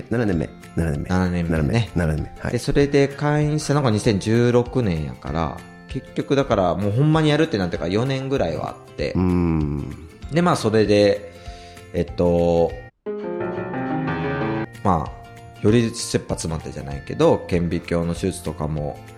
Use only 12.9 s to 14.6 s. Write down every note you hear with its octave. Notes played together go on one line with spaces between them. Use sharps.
G#3
F3
B1
B1
C3
D#3
E2
C#3
A2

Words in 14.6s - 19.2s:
まあ、より切羽詰まってじゃないけど、顕微鏡の手術とかも、